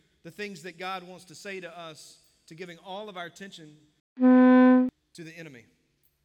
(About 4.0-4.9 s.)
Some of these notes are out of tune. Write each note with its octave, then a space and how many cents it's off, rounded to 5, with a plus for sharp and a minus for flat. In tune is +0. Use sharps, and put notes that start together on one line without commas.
B3 +45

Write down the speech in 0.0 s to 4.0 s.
the things that God wants to say to us to giving all of our attention